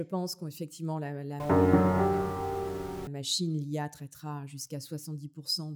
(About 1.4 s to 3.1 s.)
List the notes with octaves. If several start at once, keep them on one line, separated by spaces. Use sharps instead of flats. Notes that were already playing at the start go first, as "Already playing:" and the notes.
Already playing: D3
F#2
F#3
G4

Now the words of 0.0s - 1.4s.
pense qu'effectivement, la,